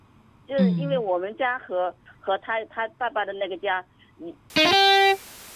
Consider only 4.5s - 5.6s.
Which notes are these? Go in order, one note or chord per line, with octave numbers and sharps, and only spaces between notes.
D#4
F4
G4